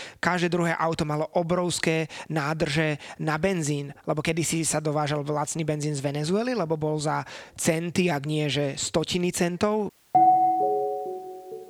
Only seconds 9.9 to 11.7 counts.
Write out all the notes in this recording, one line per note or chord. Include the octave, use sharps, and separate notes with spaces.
E4 F#5
G#4 C#5
F#4
A4